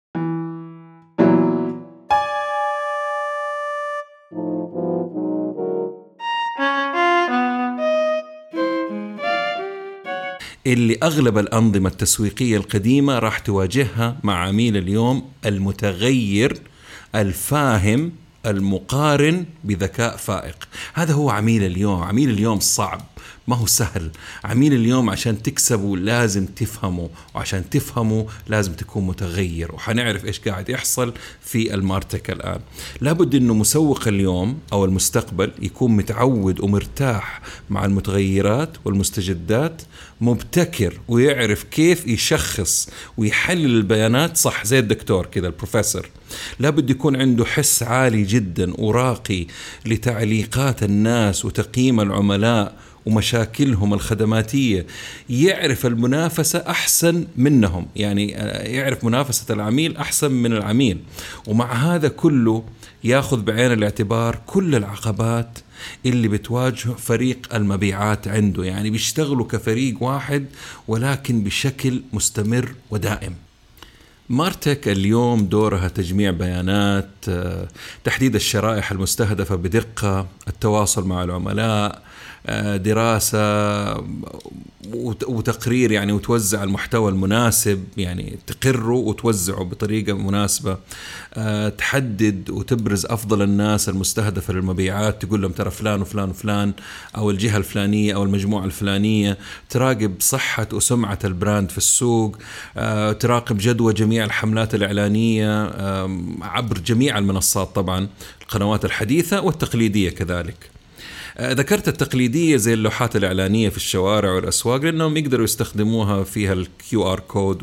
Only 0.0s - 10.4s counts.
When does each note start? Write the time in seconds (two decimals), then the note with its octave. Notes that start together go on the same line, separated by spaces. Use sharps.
0.15 E3
1.18 A#2 E3 F#3 B3 E4
2.11 D5 G#5
4.33 A2 F3 A3 D#4
4.72 G#2 F3 G3 B3 E4 F#4
5.13 B2 F#3 G#3 D#4
5.55 D3 F#3 G#3 E4 F#4 A#4
6.21 A#5
6.58 C#4
6.94 F4
7.30 B3
7.79 D#5
8.53 E4 C5
8.88 G#3
9.20 D5 F5
9.59 G4
10.06 C#5 F#5